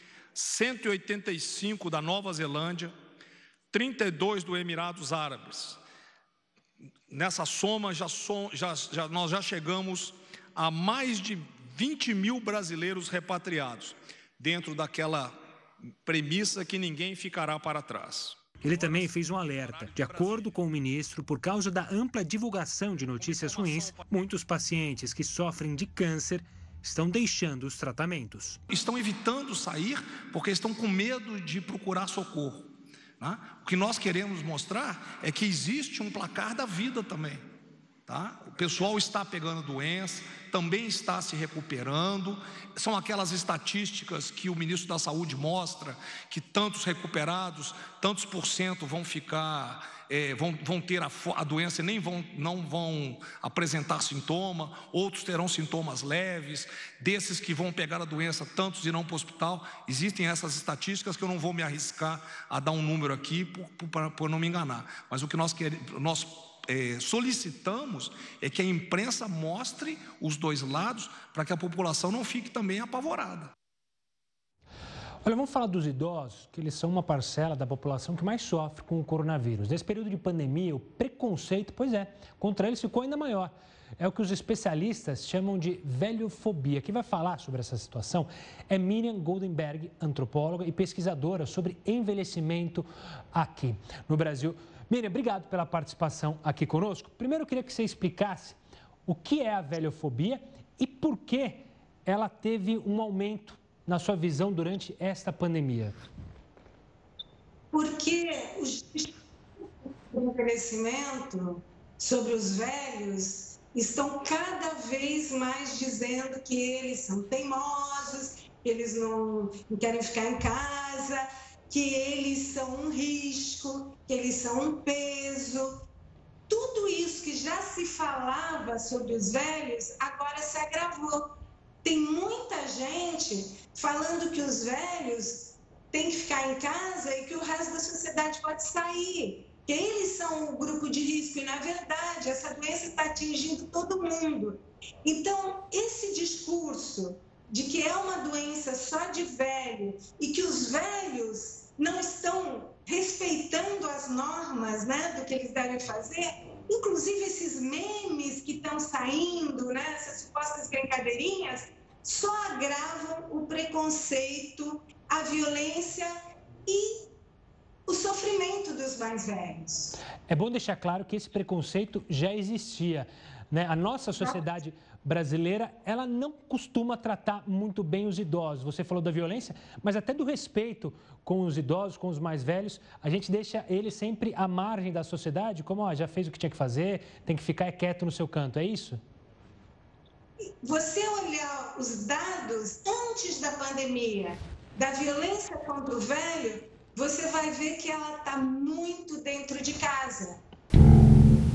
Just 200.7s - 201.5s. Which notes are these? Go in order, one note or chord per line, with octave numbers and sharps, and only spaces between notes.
E1 D2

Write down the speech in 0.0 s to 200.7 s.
185 da Nova Zelândia, 32 do Emirados Árabes. Nessa soma, já, já, já, nós já chegamos a mais de 20 mil brasileiros repatriados, dentro daquela premissa que ninguém ficará para trás. Ele também fez um alerta. De acordo com o ministro, por causa da ampla divulgação de notícias ruins, muitos pacientes que sofrem de câncer estão deixando os tratamentos. Estão evitando sair porque estão com medo de procurar socorro. Né? O que nós queremos mostrar é que existe um placar da vida também. Tá? O pessoal está pegando doença, também está se recuperando. São aquelas estatísticas que o ministro da Saúde mostra que tantos recuperados, tantos por cento vão ficar, é, vão, vão ter a, a, doença e nem vão, não vão apresentar sintoma, outros terão sintomas leves. Desses que vão pegar a doença, tantos irão para o hospital. Existem essas estatísticas que eu não vou me arriscar a dar um número aqui por, não me enganar. Mas o que nós queremos, nós é, solicitamos é que a imprensa mostre os dois lados para que a população não fique também apavorada. Olha, vamos falar dos idosos, que eles são uma parcela da população que mais sofre com o coronavírus. Nesse período de pandemia, o preconceito, pois é, contra eles ficou ainda maior. É o que os especialistas chamam de velhofobia. Quem vai falar sobre essa situação é Miriam Goldenberg, antropóloga e pesquisadora sobre envelhecimento aqui no Brasil. Miriam, obrigado pela participação aqui conosco. Primeiro, eu queria que você explicasse o que é a velhofobia e por que ela teve um aumento na sua visão durante esta pandemia. Porque os envelhecimento sobre os velhos estão cada vez mais dizendo que eles são teimosos, que eles não querem ficar em casa, que eles são um risco, que eles são um peso. Tudo isso que já se falava sobre os velhos agora se agravou. Tem muita gente falando que os velhos têm que ficar em casa e que o resto da sociedade pode sair. Que eles são o grupo de risco e, na verdade, essa doença está atingindo todo mundo. Então, esse discurso de que é uma doença só de velho e que os velhos não estão respeitando as normas né, do que eles devem fazer, inclusive esses memes que estão saindo, né, essas supostas brincadeirinhas, só agravam o preconceito, a violência e o sofrimento dos mais velhos. É bom deixar claro que esse preconceito já existia. Né? A nossa sociedade brasileira, ela não costuma tratar muito bem os idosos. Você falou da violência, mas até do respeito com os idosos, com os mais velhos. A gente deixa eles sempre à margem da sociedade, como ó, já fez o que tinha que fazer, tem que ficar quieto no seu canto. É isso? Você olhar os dados antes da pandemia, da violência contra o velho, você vai ver que ela está muito dentro de casa